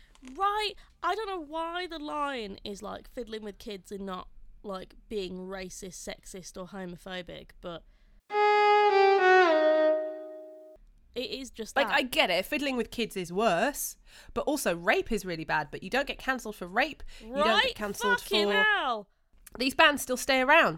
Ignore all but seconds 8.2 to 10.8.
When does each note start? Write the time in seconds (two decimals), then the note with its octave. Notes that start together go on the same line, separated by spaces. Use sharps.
8.33 G#4
8.92 G4
9.21 F#4
9.50 D#4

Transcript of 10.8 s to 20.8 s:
it is just Like. I get it, fiddling with kids is worse, but also rape is really bad. But you don't get cancelled for rape. You don't right? get cancelled Fucking for. hell. These bands still stay around.